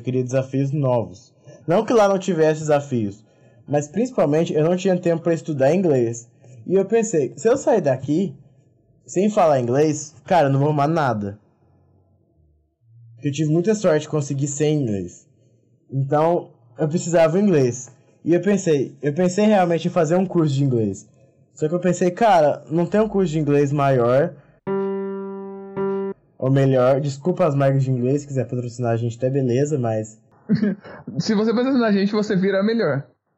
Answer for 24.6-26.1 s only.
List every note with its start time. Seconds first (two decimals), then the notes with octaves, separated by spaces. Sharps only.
24.67 G3
25.77 G3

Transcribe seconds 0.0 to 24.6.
Eu queria desafios novos. Não que lá não tivesse desafios, mas principalmente eu não tinha tempo para estudar inglês. E eu pensei, se eu sair daqui sem falar inglês, cara, eu não vou arrumar nada. Eu tive muita sorte de conseguir sem inglês. Então, eu precisava inglês. E eu pensei, eu pensei realmente em fazer um curso de inglês. Só que eu pensei, cara, não tem um curso de inglês maior